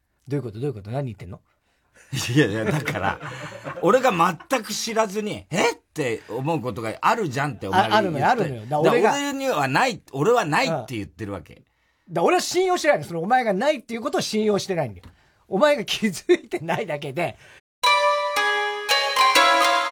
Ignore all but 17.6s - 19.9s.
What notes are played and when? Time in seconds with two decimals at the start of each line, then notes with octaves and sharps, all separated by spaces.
17.84 D5 B5
18.36 G#4
18.89 C#5 D#5 G#5
19.16 G5 B5 C6
19.35 E4 C#5 F5
19.60 F5 A#5 C6 D#6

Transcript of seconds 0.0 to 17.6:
どういうこと？どういうこと？何言ってんの？いやいや、だから、俺が全く知らずに、えっ？て思うことがあるじゃんって思う。あるのよ、あるのよ。だ俺が。俺にはない、俺はないって言ってるわけ。だ俺は信用してないの。そのお前がないっていうことを信用してないんだよ。お前が気づいてないだけで、